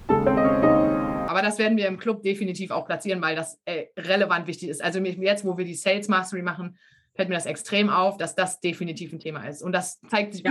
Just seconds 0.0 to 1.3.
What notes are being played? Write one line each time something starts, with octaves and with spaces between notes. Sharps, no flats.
D#2 C#3 G#3 A4 A5
C4 C5
D#5
C#4 C#5
D#2 C#3 G#3 D#4 D#5